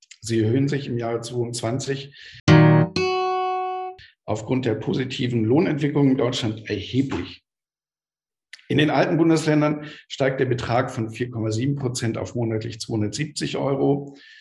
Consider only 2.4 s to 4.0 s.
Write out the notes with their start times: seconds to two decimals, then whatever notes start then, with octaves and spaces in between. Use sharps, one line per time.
2.48 A#2 D#3 F#3
2.96 F#4